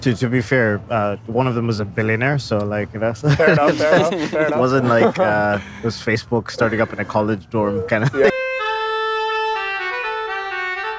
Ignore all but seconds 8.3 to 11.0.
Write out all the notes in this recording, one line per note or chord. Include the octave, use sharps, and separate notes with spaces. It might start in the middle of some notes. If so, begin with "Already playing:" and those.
Already playing: C5
A4
A4
G4
F#4
B4
A4
G4
F#4
G4
A4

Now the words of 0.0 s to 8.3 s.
To, to be fair, uh, one of them was a billionaire, so like that's Fair enough, fair enough, fair it wasn't like uh, it was Facebook starting up in a college dorm kind of yeah,